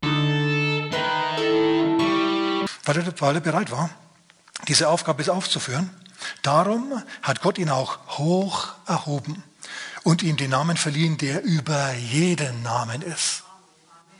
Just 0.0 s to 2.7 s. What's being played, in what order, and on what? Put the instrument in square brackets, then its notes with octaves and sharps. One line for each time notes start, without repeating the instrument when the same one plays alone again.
[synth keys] D3 D#4 [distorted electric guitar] A4
[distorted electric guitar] D#3 [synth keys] B4 C6 [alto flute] E5
[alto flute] E4 [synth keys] A4
[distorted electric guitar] G3 [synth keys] C#6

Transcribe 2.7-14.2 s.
weil er, weil er bereit war, diese Aufgabe aufzuführen, darum hat Gott ihn auch hoch erhoben und ihm den Namen verliehen, der über jeden Namen ist.